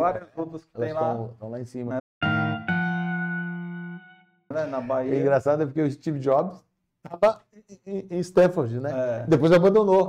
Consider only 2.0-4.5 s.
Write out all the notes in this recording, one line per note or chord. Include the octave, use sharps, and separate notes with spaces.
A2 D#3 F5
F3 F#5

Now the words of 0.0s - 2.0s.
várias outras que tem lá. Estão lá em cima.